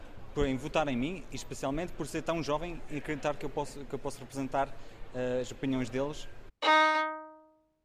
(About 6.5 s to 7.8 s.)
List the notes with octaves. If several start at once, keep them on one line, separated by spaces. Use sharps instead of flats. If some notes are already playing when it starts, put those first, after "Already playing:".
D#4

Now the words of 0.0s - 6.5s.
em votar em mim especialmente por ser tão jovem e acreditar que eu posso, que eu posso representar as opiniões deles